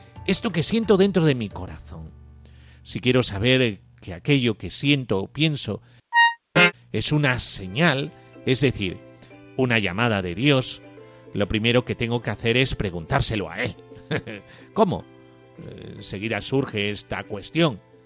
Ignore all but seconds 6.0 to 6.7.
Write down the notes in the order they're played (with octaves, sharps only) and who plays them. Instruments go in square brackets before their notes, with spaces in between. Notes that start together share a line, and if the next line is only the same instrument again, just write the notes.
[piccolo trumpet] A#5
[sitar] F3 G#3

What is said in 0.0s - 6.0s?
esto que siento dentro de mi corazón? Si quiero saber que aquello que siento o pienso